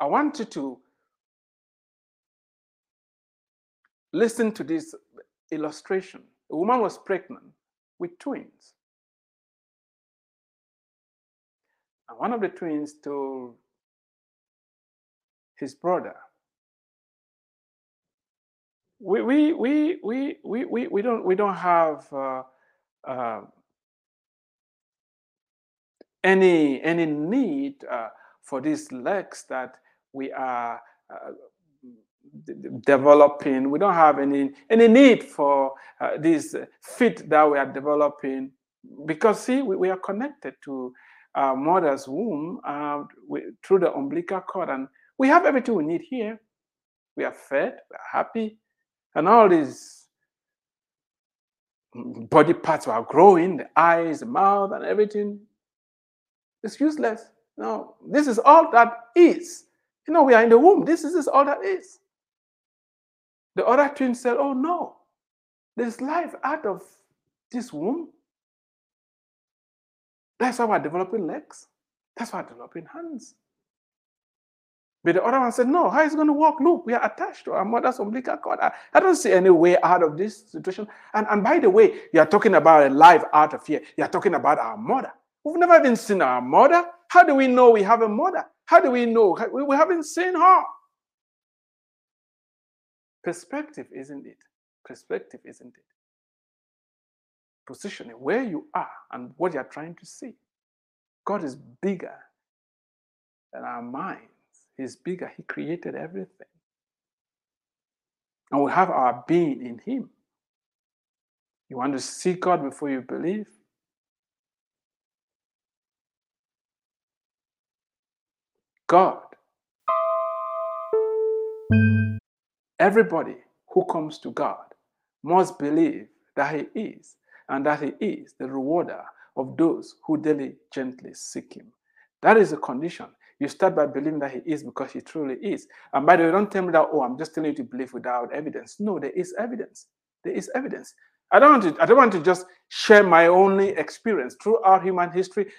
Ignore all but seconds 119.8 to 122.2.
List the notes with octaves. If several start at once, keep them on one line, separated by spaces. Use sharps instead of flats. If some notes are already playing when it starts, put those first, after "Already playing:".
E5 C6 D6 D#6
A4
G#2 A3 G6 D#7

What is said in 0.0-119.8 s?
want you to listen to this illustration. A woman was pregnant with twins. One of the twins told his brother, we we we we we we, we don't we don't have uh, uh, any any need uh, for these legs that we are uh, developing. We don't have any any need for uh, this fit that we are developing because see, we, we are connected to our mother's womb uh, through the umbilical cord, and we have everything we need here. We are fed, we are happy, and all these body parts are growing the eyes, the mouth, and everything. It's useless. No, this is all that is. You know, we are in the womb. This is, this is all that is. The other twin said, Oh no, there's life out of this womb. That's why we're developing legs. That's why we're developing hands. But the other one said, No, how is it going to work? Look, we are attached to our mother's umbilical cord. I, I, don't see any way out of this situation. And, and by the way, you are talking about a life out of here. You are talking about our mother. We've never even seen our mother. How do we know we have a mother? How do we know? We, we haven't seen her. Perspective, isn't it? Perspective, isn't it? Positioning where you are and what you're trying to see. God is bigger than our minds. He's bigger. He created everything. And we have our being in Him. You want to see God before you believe? God,